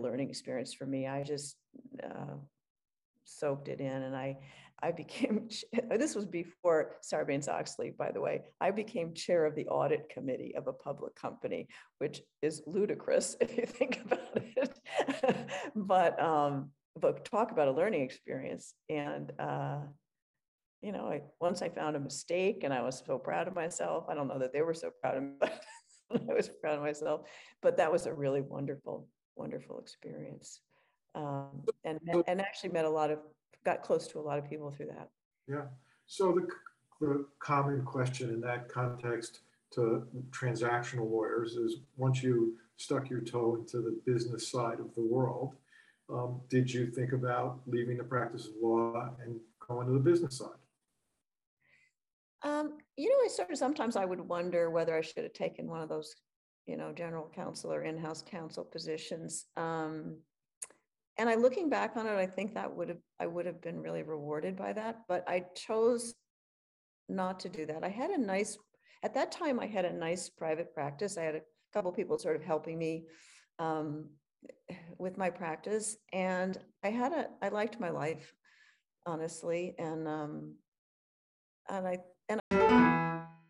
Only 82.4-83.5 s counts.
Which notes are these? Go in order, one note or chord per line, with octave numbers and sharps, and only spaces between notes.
G3
A4
B3
E3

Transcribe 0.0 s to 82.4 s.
learning experience for me. I just uh, soaked it in, and I I became this was before Sarbanes Oxley, by the way. I became chair of the audit committee of a public company, which is ludicrous if you think about it. but um, but talk about a learning experience, and uh, you know, I, once I found a mistake, and I was so proud of myself. I don't know that they were so proud of me, but I was proud of myself, but that was a really wonderful, wonderful experience. Um, and, and actually met a lot of, got close to a lot of people through that. Yeah. So the, the common question in that context to transactional lawyers is once you stuck your toe into the business side of the world, um, did you think about leaving the practice of law and going to the business side? Um, you know, I sort of sometimes I would wonder whether I should have taken one of those, you know, general counsel or in-house counsel positions. Um, and I looking back on it, I think that would have I would have been really rewarded by that. But I chose not to do that. I had a nice at that time, I had a nice private practice. I had a couple people sort of helping me um, with my practice, and I had a I liked my life, honestly, and um, and I and